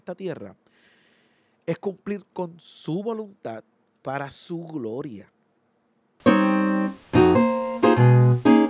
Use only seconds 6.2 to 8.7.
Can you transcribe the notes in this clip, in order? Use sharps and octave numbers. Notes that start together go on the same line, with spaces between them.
G3 C4 D#4 C#5
F2 D#4 F#4
A#3 C5
A#3 D#4 F4 G4 G#4 C5
B2 G#3
A#3 C#4 D#4 G#4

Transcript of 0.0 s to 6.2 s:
esta tierra es cumplir con su voluntad para su gloria.